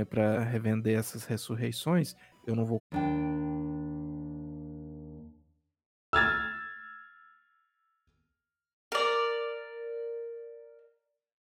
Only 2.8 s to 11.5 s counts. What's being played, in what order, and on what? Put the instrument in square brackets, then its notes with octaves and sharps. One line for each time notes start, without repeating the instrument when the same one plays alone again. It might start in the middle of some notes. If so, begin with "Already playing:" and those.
[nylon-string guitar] D#2 D4 G5
[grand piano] E6 F6 G#6 A6
[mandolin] A#4 D5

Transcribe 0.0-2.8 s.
para revender essas ressurreições, eu não vou